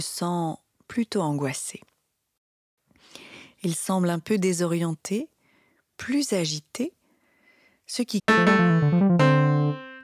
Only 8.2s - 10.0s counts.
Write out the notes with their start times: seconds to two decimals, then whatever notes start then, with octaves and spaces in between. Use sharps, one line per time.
8.28 A3
8.37 F3
8.47 G3 A3
8.59 F3
8.70 E3
8.82 D3
8.92 F3
9.01 G3
9.09 F3
9.19 D3 C4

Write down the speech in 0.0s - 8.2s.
sens plutôt angoissé. Il semble un peu désorienté, plus agité, ce qui